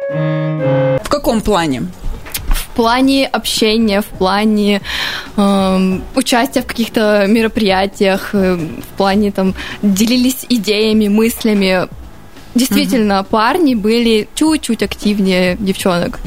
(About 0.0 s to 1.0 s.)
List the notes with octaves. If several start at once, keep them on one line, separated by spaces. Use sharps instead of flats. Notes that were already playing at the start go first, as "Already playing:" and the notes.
Already playing: C#5
D#3
C#3 C5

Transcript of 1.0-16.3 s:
В каком плане? В плане общения, в плане э, участия в каких-то мероприятиях, э, в плане там делились идеями, мыслями. Действительно, угу. парни были чуть-чуть активнее девчонок.